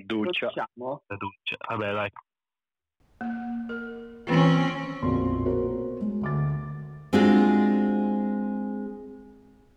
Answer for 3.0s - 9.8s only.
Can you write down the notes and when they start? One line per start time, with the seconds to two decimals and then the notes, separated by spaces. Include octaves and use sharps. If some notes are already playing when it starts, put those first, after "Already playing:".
3.21 A#3
3.69 A#4
4.27 D#3 E3 C4 C#4 F4
5.03 A#1 F2 B2 A#4 C6
5.45 B3 F#4 A#4 C5 C#5
6.01 G#3
6.21 D2 D6 A6
7.13 G#3 C4 D4 F4 F#4 G#4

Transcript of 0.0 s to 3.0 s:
doccia. La doccia. Vabbè, dai.